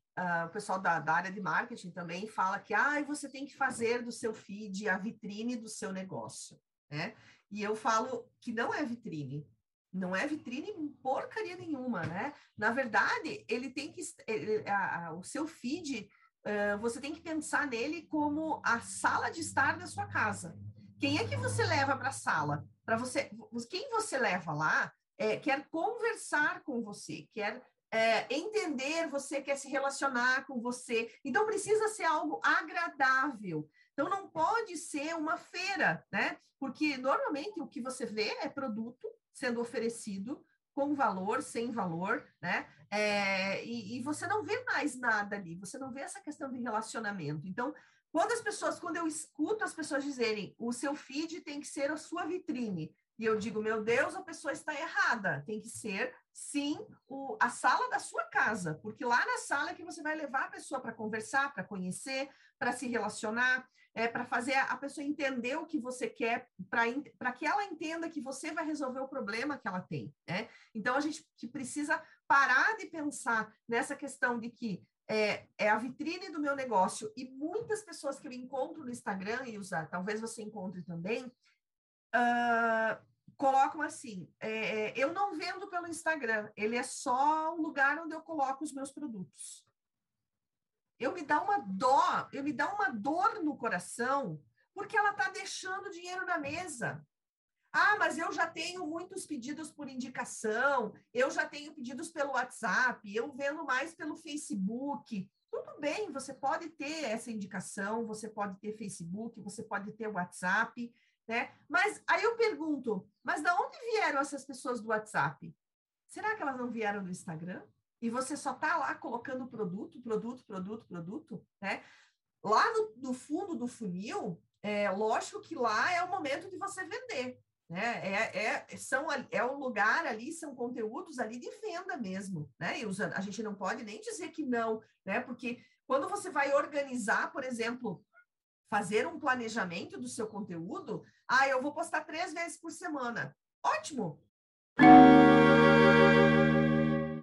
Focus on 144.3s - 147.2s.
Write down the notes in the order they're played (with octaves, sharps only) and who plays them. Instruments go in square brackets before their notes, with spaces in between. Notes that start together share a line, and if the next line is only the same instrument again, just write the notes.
[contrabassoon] D#2 [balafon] C4 D#4 F#5 [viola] G4 C#5 [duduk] A#4